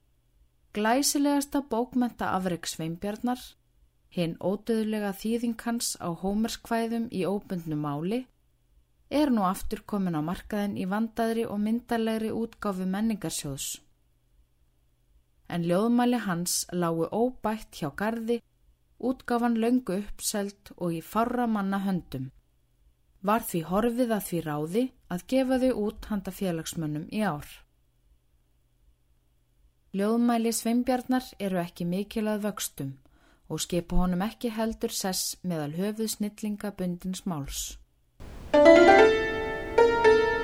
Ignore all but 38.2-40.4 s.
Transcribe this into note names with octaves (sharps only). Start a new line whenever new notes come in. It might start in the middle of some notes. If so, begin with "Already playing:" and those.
D4
E4
F4
G4
A4
A#4
A4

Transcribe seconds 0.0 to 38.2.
Glæsilegasta bókmenta afreg Sveinbjarnar, hinn ódöðlega þýðinkans á hómerskvæðum í óbundnu máli, er nú aftur komin á markaðin í vandaðri og myndarlegri útgáfu menningarsjóðs. En ljóðmæli hans lágu óbætt hjá gardi, útgáfan löngu uppselt og í farra manna höndum. Var því horfið að því ráði að gefa þau út handa félagsmönnum í ár. Ljóðmæli Sveinbjarnar eru ekki mikil að vöxtum og skipa honum ekki heldur sess meðal höfuð snillinga bundins máls.